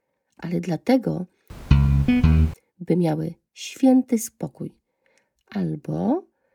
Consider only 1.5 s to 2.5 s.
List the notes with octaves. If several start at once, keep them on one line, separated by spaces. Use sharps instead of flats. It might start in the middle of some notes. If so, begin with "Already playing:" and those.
C#2
B3
D#2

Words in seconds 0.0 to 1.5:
ale dlatego,